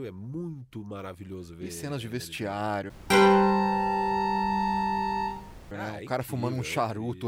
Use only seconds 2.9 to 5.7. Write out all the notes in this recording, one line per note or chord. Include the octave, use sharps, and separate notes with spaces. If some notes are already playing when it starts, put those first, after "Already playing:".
G3 B4 C5 G5 A5 A#5